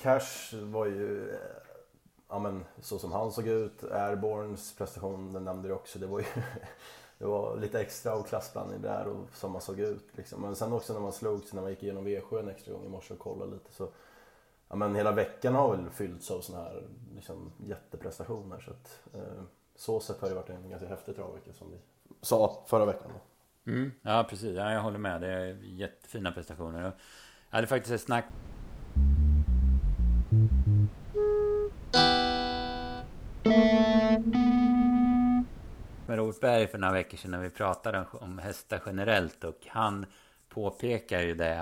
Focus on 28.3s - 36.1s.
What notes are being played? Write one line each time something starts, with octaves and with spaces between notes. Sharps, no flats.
C#2
D2
B1
C2
F#1
A#1
A2
C2
G#2
G#4
B3 E4 G4
A3 A#3 A4 E5
B3